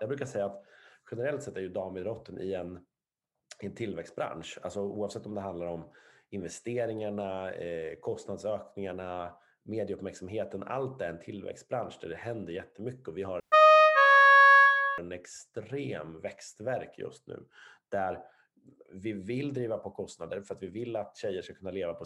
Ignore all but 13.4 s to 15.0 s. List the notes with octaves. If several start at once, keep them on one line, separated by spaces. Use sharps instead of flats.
D#5
C#5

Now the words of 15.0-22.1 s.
en extrem växtverk just nu där vi vill driva på kostnader för att vi vill att tjejer ska kunna leva på